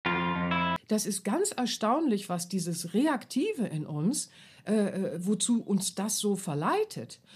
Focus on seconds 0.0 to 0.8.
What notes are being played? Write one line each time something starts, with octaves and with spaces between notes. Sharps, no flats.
F2 F4
F2
E4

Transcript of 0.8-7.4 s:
das ist ganz erstaunlich, was dieses Reaktive in uns, äh, äh wozu uns das so verleitet.